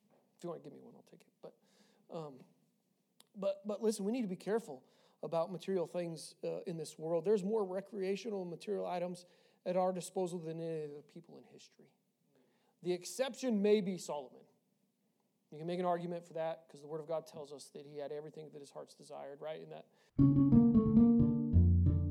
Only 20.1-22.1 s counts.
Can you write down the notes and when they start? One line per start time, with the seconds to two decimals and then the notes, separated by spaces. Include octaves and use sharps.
20.18 C#3 C#4
20.36 C#4
20.52 D3 A#3
20.74 A3
20.85 D3
20.97 A#3
21.19 D3
21.53 F2
21.86 D3